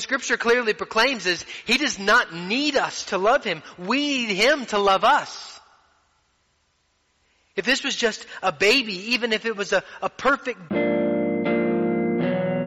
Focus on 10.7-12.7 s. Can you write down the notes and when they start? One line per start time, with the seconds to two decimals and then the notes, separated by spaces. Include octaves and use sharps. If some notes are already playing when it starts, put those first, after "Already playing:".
10.71 G#2 F3 A#3 D4
11.45 G#2 F3 A#3 D4
12.19 E2 B2 F#3